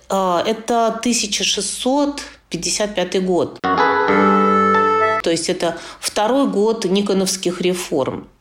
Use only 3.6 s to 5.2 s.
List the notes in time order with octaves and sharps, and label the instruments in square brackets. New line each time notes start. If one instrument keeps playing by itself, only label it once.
[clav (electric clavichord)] F#2 F#4
G#4 A4 B4
[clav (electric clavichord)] G2 [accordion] A4
[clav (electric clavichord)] A5
[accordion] E5